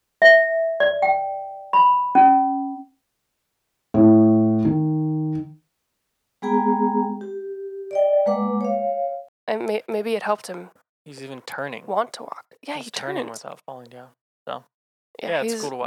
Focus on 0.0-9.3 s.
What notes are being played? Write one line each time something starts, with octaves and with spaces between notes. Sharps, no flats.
E5
D5
G5
B5
C#4
A2
D#3
G#3 B3 G#4 G5 G#5 A#5
G4
D5 D#5 G5
G#3 A#3 B4 F#5 D6
C#5 F5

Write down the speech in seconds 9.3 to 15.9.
and may- maybe it helped him He's even turning. want to walk. Yeah, he's he turning turns. without falling down. Yeah, Yeah, it's he's cool to watch.